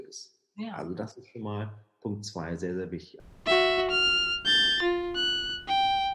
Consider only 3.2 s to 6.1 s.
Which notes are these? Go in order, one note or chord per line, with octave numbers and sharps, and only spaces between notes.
F#4 E5
F6
G6 A6
F4
F#6
G5